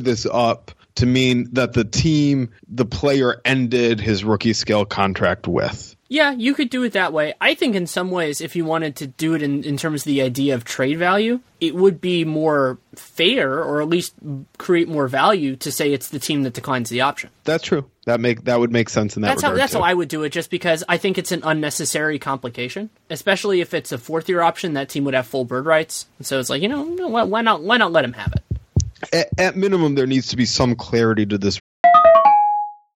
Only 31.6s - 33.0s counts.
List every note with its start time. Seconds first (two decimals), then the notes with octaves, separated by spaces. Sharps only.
31.84 F5
31.94 D#6
32.05 E5
32.15 C#6
32.25 G#5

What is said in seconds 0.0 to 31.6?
this up to mean that the team the player ended his rookie scale contract with. Yeah, you could do it that way. I think in some ways, if you wanted to do it in, in terms of the idea of trade value, it would be more fair, or at least create more value, to say it's the team that declines the option. That's true. That make that would make sense in that. That's regard how that's too. how I would do it, just because I think it's an unnecessary complication, especially if it's a fourth year option. That team would have full bird rights, and so it's like you know why not why not let him have it at, at, minimum, there needs to be some clarity to this